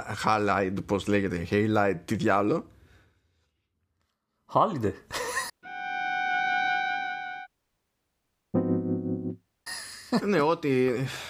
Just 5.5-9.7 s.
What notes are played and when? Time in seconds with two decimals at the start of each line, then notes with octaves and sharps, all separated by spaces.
5.69 F#5 G5
8.54 G#2 F3 B3 C4 D#4 F#4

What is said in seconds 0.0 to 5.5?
highlight, πώς λέγεται, highlight, τι διάολο. Halide.